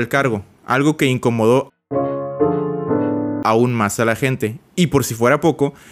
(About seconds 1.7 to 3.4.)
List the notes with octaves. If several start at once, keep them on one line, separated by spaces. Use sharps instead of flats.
C#3 G#3 C#4 F4
D3 F3 A3 F4 G#4
A2 G#3 B3 D4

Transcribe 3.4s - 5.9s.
aún más a la gente. Y por si fuera poco,